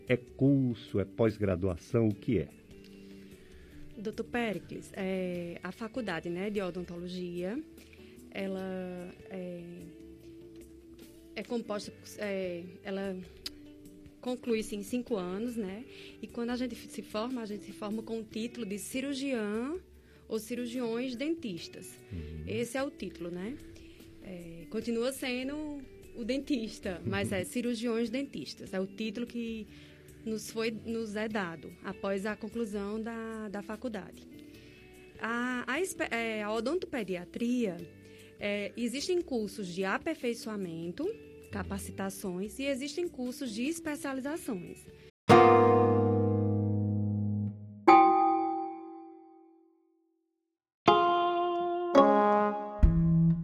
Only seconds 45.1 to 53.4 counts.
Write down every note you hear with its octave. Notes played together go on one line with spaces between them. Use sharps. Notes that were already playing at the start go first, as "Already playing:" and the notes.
G#2 A#3 B3 F4
E4 F#4 G5 G#5 D#6
F4 G#4
G#3 C#4 C#5
E3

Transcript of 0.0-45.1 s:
É curso, é pós-graduação, o que é? Doutor Pericles, é, a faculdade né, de odontologia, ela é, é composta, é, ela conclui-se em cinco anos, né? E quando a gente se forma, a gente se forma com o título de cirurgião ou cirurgiões dentistas. Uhum. Esse é o título, né? É, continua sendo o dentista, mas é cirurgiões dentistas. É o título que nos foi nos é dado após a conclusão da, da faculdade. A, a, é, a odontopediatria, é, existem cursos de aperfeiçoamento, capacitações e existem cursos de especializações